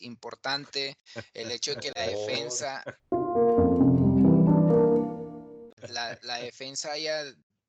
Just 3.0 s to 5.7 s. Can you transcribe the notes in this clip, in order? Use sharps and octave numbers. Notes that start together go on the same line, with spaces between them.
F4
A#3
F2
C3
G3
E3
D4
A#3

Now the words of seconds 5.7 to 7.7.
la, la defensa haya